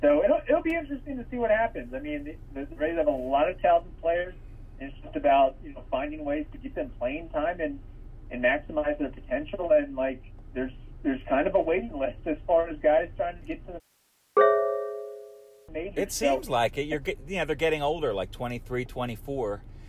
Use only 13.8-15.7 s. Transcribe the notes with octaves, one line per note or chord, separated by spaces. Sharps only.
G#4 C5 C#5 E5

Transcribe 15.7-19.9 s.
majors. It So- seems like it. You're, get- you know, they're getting older, like 23, 24.